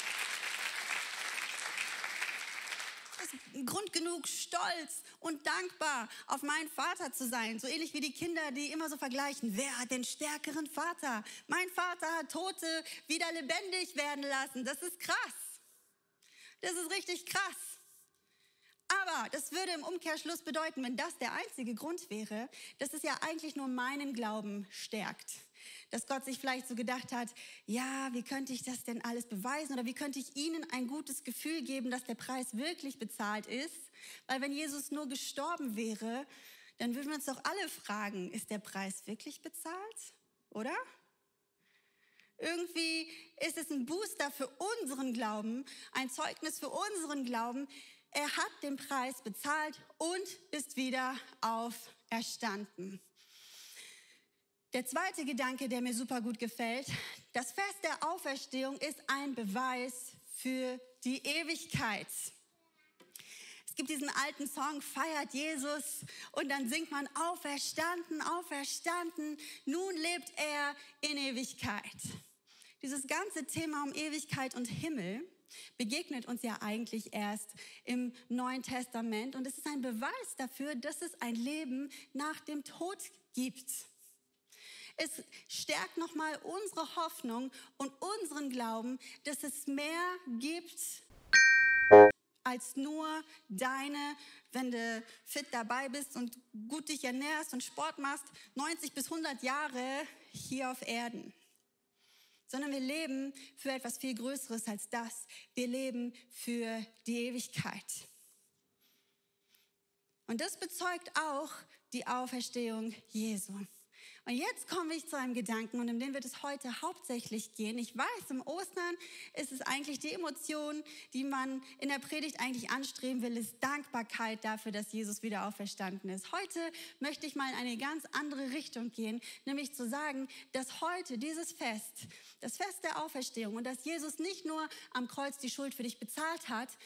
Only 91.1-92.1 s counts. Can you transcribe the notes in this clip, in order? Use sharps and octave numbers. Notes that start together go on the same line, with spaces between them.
G6 A#6 D7
G#2